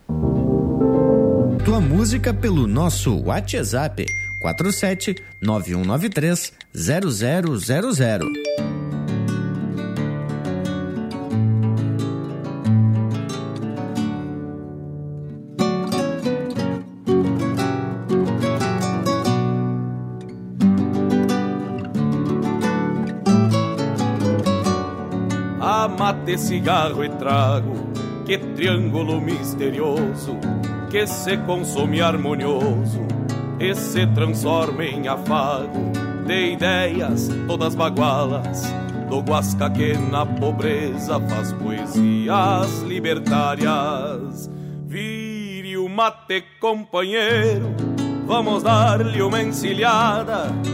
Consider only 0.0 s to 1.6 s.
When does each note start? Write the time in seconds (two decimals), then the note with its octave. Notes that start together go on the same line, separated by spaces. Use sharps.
0.09 D#2
0.22 C2 G4
0.37 C3
0.47 D#3 G4
0.66 C2
0.80 C4 A4
0.94 D#3 C5
1.09 A3 C5
1.24 G2
1.38 B2